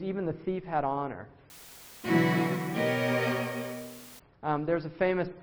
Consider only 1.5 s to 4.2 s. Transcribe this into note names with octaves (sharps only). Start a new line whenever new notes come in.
B2 D3 E3 F#3 E4 F#4
B2 B3 G4 A#4 C#5 D#5